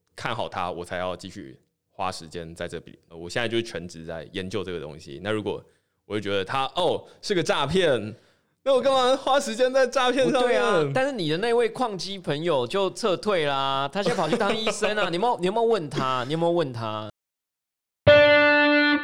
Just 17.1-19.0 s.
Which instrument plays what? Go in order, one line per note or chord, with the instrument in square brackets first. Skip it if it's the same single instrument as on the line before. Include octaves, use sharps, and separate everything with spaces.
[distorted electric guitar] D4 [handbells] D5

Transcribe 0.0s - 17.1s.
看好它，我才要继续花时间在这里。我现在就是全职在研究这个东西。那如果我就觉得他哦是个诈骗。那我干嘛花时间在诈骗上面？啊，但是你的那位矿机朋友就撤退啦，他现在跑去当医生啊！你有你有没有问他？你有没有问他？